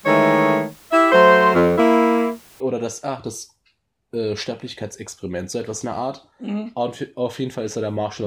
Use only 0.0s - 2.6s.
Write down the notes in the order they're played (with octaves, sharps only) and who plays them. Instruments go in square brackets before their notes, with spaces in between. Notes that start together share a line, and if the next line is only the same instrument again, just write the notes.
[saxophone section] D#3 E3 G#3 A3 C#5
E4 G4 E5
F#3 A3 C5
F2
A#3 E4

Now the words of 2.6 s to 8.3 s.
oder das, ach, das äh, Sterblichkeitsexperiment, so etwas in der Art. Mhm. Und auf jeden Fall ist da der Marshall